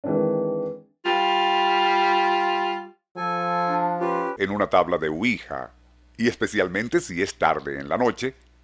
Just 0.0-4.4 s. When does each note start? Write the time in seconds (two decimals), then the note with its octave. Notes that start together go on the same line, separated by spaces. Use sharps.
0.04 D#3 E3 G#3 C4 D4
1.06 G3 F4
3.17 F3 A4 G#5
3.67 D4
4.00 C#4 F4 G4 B4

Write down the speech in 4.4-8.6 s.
en una tabla de Ouija, y especialmente si es tarde en la noche,